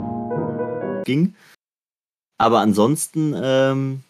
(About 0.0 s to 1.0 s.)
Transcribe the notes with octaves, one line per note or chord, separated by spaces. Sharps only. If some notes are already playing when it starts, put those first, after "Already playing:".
Already playing: A#2 G#3 D#4
B4
A#2 A#3 D#4 A#4
B4
G3 B3 C#5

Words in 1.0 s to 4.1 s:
ging. Aber ansonsten, ähm,